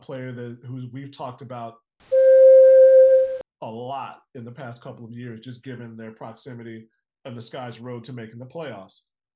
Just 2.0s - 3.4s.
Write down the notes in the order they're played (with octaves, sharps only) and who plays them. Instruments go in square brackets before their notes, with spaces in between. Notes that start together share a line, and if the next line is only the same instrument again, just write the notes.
[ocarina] C5